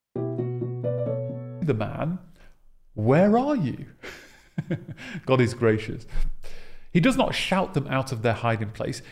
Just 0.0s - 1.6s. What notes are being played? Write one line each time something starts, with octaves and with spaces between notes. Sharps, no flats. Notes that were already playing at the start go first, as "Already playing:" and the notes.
B2 E4 G4
B2 F#4
B2 F#4
B2 B4 D5
D5
B2 A4 C#5
B2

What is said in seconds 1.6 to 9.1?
the man, Where are you? God is gracious. He does not shout them out of their hiding place.